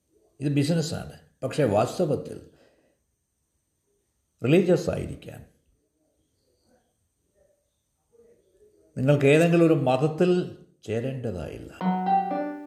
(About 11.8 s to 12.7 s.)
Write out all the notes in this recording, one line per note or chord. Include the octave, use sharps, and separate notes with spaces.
F#3
G4
D4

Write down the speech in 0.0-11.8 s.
ഇത് ബിസിനസ്സാണ്. പക്ഷേ വാസ്തവത്തിൽ റിലീജിയസ് ആയിരിക്കാൻ നിങ്ങൾക്ക് ഏതെങ്കിലും ഒരു മതത്തിൽ ചേരേണ്ടതായില്ല.